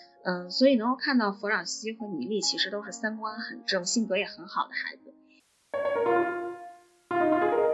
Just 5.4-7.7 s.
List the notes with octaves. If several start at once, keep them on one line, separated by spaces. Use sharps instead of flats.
C#5
C#5
A#4
F4
F4
F4
D#4
F4
G#4
A#4
D#5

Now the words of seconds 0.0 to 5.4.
嗯，所以能够看到弗朗西和米莉其实都是三观很正、性格也很好的孩子。